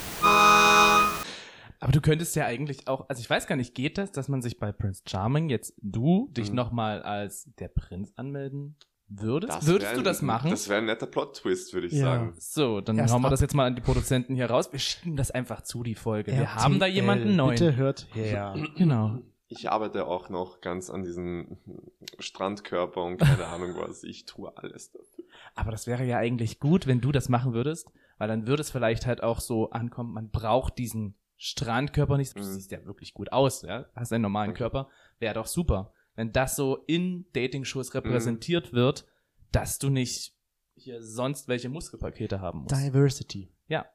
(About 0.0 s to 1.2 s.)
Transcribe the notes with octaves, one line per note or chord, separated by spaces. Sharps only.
E3 G#3 D#6